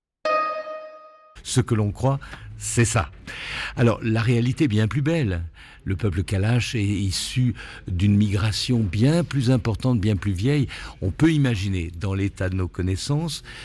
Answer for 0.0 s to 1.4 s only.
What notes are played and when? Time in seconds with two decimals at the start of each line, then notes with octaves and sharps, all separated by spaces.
0.25 D#5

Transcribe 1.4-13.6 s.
Ce que l'on croit C'est ça. Alors, la réalité est bien plus belle. Le peuple Kalash est issu d'une migration bien plus importante, bien plus vieille. On peut imaginer, dans l'état de nos connaissances,